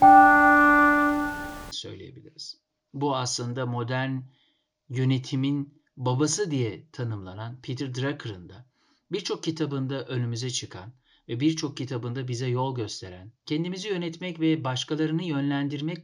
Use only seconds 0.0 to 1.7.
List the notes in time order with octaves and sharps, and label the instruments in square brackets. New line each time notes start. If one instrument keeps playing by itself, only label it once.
[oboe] D4 [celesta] G5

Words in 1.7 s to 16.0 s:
söyleyebiliriz. Bu aslında modern yönetimin babası diye tanımlanan Peter Drucker'ın da birçok kitabında önümüze çıkan ve birçok kitabında bize yol gösteren, kendimizi yönetmek ve başkalarını yönlendirmek